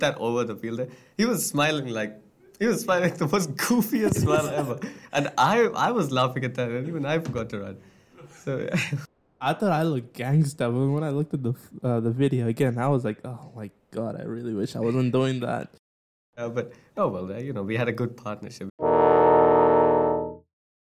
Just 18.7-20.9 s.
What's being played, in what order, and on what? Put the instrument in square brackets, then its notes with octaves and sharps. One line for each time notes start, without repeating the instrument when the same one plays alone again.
[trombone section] E2 B2 D#4 A4 A#4